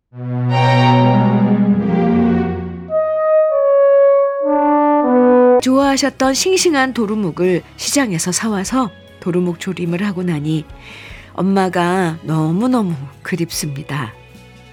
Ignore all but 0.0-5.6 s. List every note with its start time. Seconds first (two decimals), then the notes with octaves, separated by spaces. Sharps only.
0.11 B2
0.51 C#5 G5 A#5
0.96 G3 G#3
1.74 F2 A#3 G4
2.06 F#4
2.91 D#5
3.52 C#5
4.43 D4
5.03 B3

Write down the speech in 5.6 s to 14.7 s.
좋아하셨던 싱싱한 도루묵을 시장에서 사와서 도루묵 조림을 하고 나니 엄마가 너무너무 그립습니다.